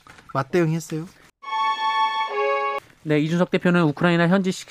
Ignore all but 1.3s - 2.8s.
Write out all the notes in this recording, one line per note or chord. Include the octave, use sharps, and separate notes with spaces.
A5 C#6
G#4 C#5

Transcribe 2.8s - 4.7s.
네, 이준석 대표는 우크라이나 현지